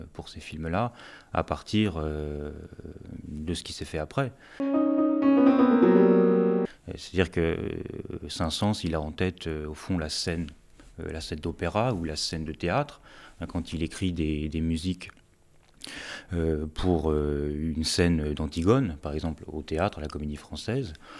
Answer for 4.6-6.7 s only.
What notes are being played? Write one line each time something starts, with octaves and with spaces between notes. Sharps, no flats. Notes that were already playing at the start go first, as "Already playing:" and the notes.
Already playing: C#4
D#4
D#4
C#4
B3
C4
B3
A#3
F#3
G3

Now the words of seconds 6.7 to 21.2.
C'est-à-dire que Saint-Saëns, il a en tête, au fond, la scène, la scène d'opéra ou la scène de théâtre, hein, quand il écrit des, des musiques euh, pour euh, une scène d'Antigone, par exemple au théâtre, à la Comédie Française,